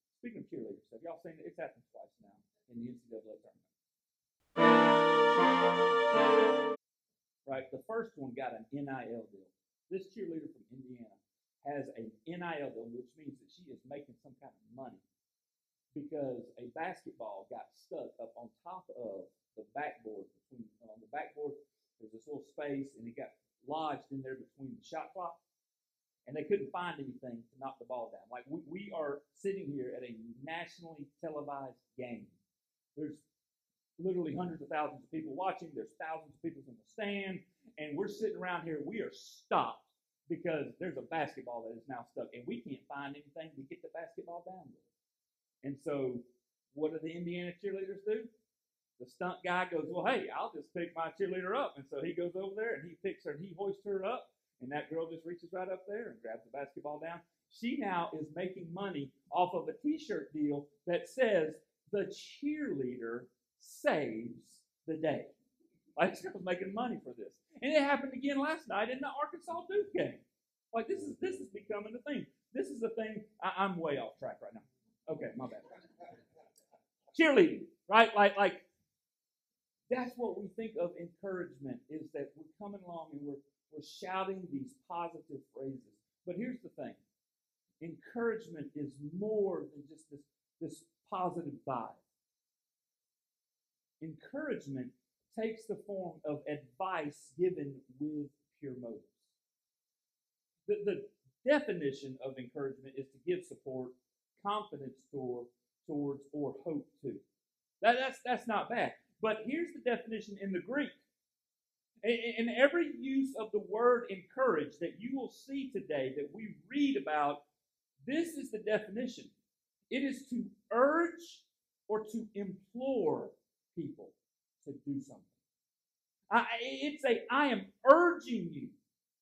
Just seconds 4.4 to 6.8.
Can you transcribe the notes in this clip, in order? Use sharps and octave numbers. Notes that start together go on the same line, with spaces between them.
E3 A#3 D4 A#4 D5
F3 C4
A#4 D5
D3 A3 C4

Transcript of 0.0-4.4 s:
Speaking of cheerleaders, have y'all seen it? It's happened twice now in the NCAA tournament.